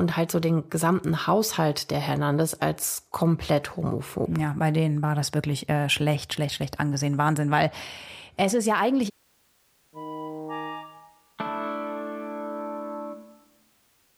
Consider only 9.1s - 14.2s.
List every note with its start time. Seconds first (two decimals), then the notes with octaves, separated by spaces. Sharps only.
9.95 D#3 B5
10.48 G#5 A#5 D6
11.40 A3 D4 E4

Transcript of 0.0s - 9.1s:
und halt so den gesamten Haushalt der Hernandez als komplett homophob. Ja, bei denen war das wirklich äh, schlecht, schlecht, schlecht angesehen. Wahnsinn, weil es ist ja eigentlich